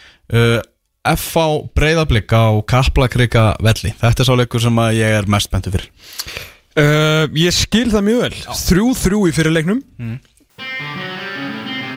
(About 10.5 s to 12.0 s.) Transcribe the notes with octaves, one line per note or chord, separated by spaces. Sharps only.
C4
D3
F#3
G3
C#3
A2
C4
C3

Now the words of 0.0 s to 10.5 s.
Uh, F.A. breyðablík á Kaplakrika velli. Þetta er sá leikur sem ég er mest spenntu fyrir uh, ég skil það mjög vel. Þrjú þrjú í fyrirleiknum Mm.